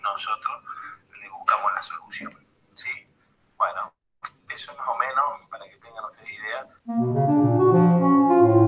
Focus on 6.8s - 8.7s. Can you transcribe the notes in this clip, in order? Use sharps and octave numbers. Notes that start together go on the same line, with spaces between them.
A#3
B2
C#3
D4
A#2
F#4
F3
C#4
F4
A2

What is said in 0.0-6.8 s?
nosotros le buscamos la solución. ¿sí? Bueno, eso más o menos para que tengan ustedes idea